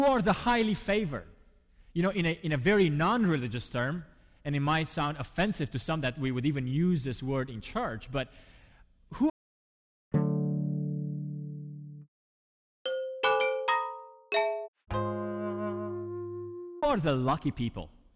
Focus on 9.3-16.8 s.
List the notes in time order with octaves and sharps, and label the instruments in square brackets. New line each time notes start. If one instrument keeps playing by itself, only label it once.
[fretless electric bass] D3 F#3 A3
[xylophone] C5
A4 C5 G#5 B5 D6 F#6
C5 D7
A#5 B5 D#6 A#6
G#4 E5 A5
[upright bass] G#2 [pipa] C#3 C5 [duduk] G#3 [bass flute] F4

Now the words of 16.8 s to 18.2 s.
are the lucky people